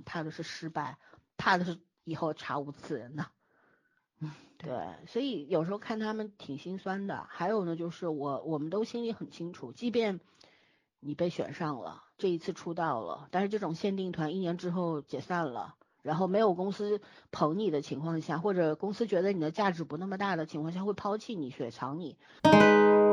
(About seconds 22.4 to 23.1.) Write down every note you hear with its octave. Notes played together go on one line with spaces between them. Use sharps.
D#4
G#3
B4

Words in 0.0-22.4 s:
怕的是失败，怕的是以后查无此人呐。对，所以有时候看他们挺心酸的。还有呢，就是我我们都心里很清楚，即便你被选上了，这一次出道了，但是这种限定团一年之后解散了，然后没有公司捧你的情况下，或者公司觉得你的价值不那么大的情况下，会抛弃你、雪藏你，